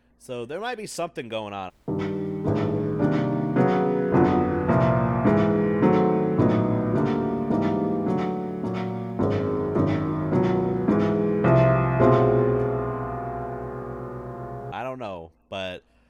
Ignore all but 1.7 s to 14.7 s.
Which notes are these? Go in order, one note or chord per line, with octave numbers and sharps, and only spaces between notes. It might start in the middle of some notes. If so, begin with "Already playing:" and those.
G2 D#3 G3
A1 G2 D#3 G#3
C3 D#3 G3 A#3 D4
C#3 F#3 B3
G1 F2 D3 F#3 B3
C2 A#2 F3 A#3
G#2 E3 G#3
D#3 F#3 A3 C4
A#1 A2 F#3 B3 D#4
D2 D3 G3 A#3
G#2 E3 G3 A#3 D#4
D3 F#3 A3
A#2 F#3 A#3
G#1 F#2 D#3 G#3 C4
G#1 F#2 D#3
C#2 B2 F#3
G#2 E3 G#3
C2 C3 F3
B1 B2 G#3 C4 F4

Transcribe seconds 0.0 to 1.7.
So there might be something going on.